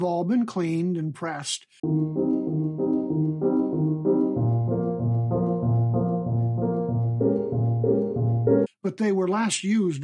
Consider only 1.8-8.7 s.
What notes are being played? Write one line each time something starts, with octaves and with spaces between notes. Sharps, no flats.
D#3
G3 C4 D#4
D#3
G3 C4 D#4
D#3
G3 C4 D#4
D#3
G3 C4 D#4
A#2
F3 A#3
A#2
F3 A#3
A#2
F3 A#3
A#2
F3 A#3
A#2
G#3 C#4 G4 A#4
A#2
G#3 C#4 G4 A#4
A#2
G#3 C#4 G4 A#4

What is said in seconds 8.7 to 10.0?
but they were last used